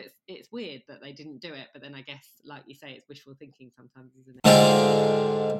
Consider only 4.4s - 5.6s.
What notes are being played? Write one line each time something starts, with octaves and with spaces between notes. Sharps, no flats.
G#2 D3 G#3 F4 G4